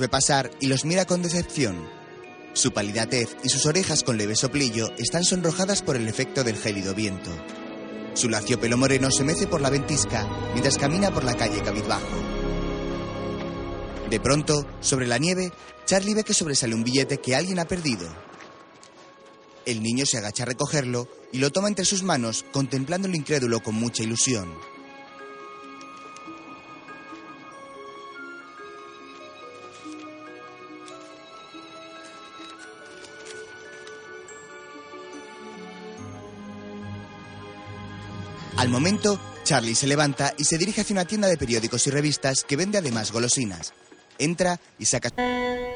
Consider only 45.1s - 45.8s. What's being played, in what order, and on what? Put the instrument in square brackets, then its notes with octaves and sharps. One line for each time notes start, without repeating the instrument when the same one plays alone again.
[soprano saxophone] B3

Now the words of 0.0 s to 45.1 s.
ve pasar y los mira con decepción. Su pálida tez y sus orejas con leve soplillo están sonrojadas por el efecto del gélido viento. Su lacio pelo moreno se mece por la ventisca mientras camina por la calle cabizbajo. De pronto, sobre la nieve, Charlie ve que sobresale un billete que alguien ha perdido. El niño se agacha a recogerlo y lo toma entre sus manos, contemplándolo incrédulo con mucha ilusión. Al momento, Charlie se levanta y se dirige hacia una tienda de periódicos y revistas que vende además golosinas. Entra y saca